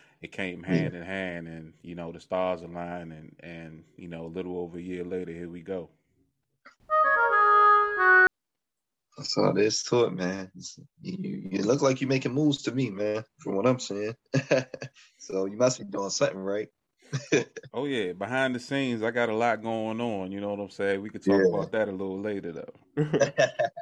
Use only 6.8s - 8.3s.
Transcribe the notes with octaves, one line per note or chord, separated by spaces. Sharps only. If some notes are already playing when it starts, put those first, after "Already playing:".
D#5
C#5
A#4
G#4
F#4